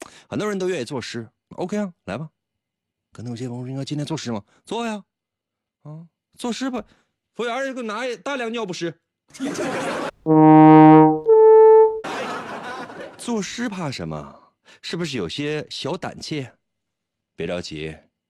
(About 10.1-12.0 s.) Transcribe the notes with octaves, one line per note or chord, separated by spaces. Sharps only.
D#3
A4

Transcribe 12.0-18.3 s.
作诗怕什么？是不是有些小胆怯？别着急，